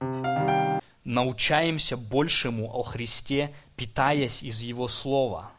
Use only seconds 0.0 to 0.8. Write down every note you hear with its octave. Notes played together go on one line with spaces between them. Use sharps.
C3
F5
D#3 G3
G5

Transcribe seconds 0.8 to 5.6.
научаемся большему о Христе, питаясь из Его Слова.